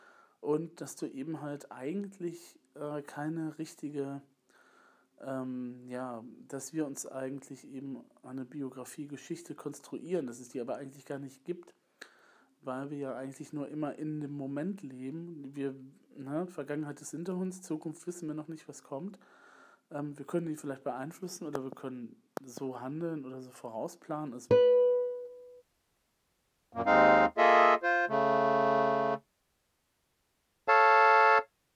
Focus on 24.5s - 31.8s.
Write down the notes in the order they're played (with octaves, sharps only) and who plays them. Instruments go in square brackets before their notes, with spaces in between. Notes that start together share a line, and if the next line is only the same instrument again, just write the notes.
[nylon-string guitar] B4
[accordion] F#2 A#2 A#3
D#2 G#3 C4 D#4 F5
A#3 F4 G#4 A4 D#5 E5
F4 C5
C#3 A3
[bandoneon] A4 C#5 F5 A5